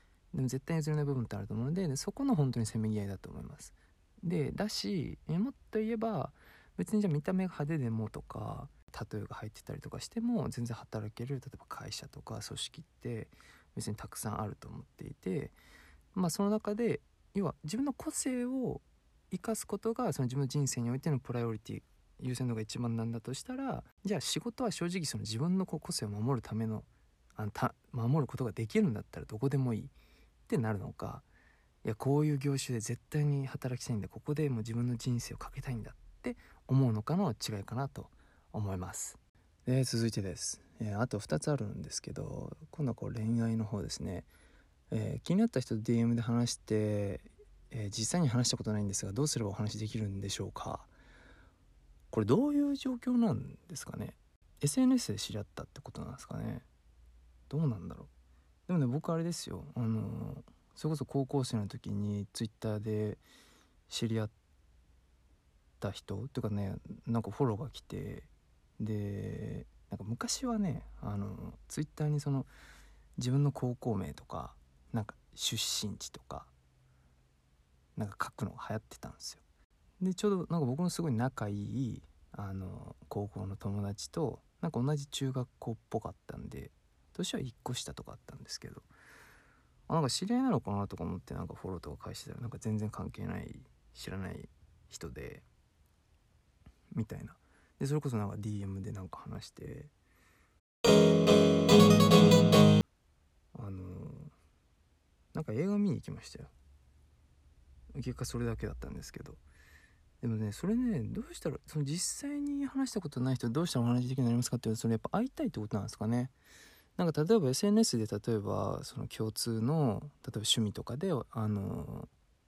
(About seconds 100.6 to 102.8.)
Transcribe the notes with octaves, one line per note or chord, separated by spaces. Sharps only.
F#2 E3 G#3 A#4
F#2 E3 G#3
A#1 G#2 E3 G#3 B4
C#5
D#5
C#5
A#1 G#2 E3 G#3 C#5
B4
G#2 D#3 G#3 C#5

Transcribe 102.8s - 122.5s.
あのなんか映画見に行きましたよ。結果それだけだったんですけど。でもねそれねどうしたらその実際に話したことない人どうしたらお話できるようになりますかっていうとそれやっぱ会いたいってことなんですかね。なんか例えば SNS で例えばその共通の例えば趣味とかであの